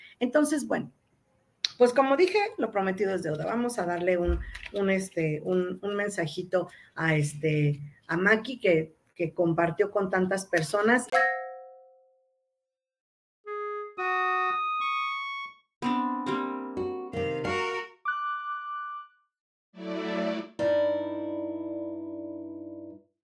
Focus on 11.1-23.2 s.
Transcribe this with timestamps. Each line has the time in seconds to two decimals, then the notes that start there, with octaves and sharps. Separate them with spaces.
11.12 C5 F5 F#5 E6 G#6 A#6
13.47 G#4
13.98 F#4 D#6
14.81 C#6
15.82 B3 C4 D4
16.26 G3 A#3 C4
16.77 F#4
17.13 C3 D#3 F5
17.45 F#4 A#4 F5
18.05 D6 F#6
19.72 F#3 A3 E4 D5
20.59 G2 D#4 E4 D5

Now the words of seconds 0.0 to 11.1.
Entonces, bueno, pues como dije, lo prometido es deuda. Vamos a darle un, un, este, un, mensajito a, este, a Maki que, que compartió con tantas personas